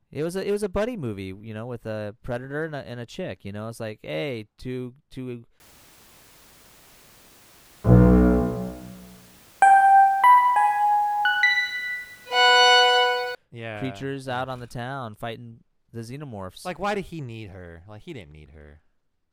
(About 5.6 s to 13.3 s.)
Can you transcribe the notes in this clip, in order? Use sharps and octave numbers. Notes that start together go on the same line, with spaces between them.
B1
G5
B5
G#5
F#6
B6
B4 F#5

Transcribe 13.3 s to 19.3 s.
Yeah. creatures out on the town fighting the xenomorphs. Like, why did he need her? Like, he didn't need her.